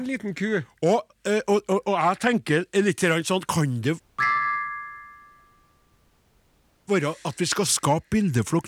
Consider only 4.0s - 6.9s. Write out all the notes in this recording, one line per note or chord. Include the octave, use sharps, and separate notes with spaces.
D6 E6 G#6 A6 B6 C7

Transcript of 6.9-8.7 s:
være at vi skal skape bildeflokk